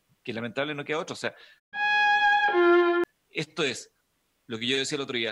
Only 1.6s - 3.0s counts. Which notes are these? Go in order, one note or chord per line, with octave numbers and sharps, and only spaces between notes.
G#5
F4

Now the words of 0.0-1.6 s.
que lamentablemente no queda otro. O sea,